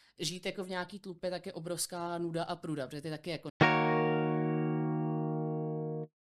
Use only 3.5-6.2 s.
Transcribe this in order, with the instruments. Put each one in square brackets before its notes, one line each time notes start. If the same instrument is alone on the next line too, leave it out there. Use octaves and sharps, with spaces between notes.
[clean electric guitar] D#3 A#3 F#4 A#4 C#5